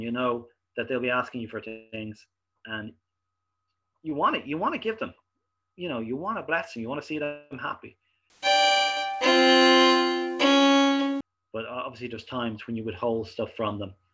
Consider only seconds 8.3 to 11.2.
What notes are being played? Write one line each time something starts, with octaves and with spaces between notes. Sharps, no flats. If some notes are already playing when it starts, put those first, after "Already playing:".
D5 G5
C4 F4
C#4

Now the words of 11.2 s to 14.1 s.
but obviously, there's times when you withhold stuff from them